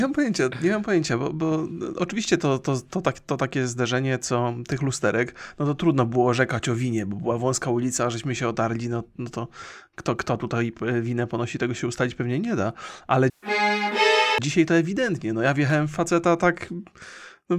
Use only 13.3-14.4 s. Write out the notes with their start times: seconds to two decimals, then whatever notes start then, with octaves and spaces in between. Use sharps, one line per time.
13.47 G#3 G#4
13.95 G#4 A4 B4 D#5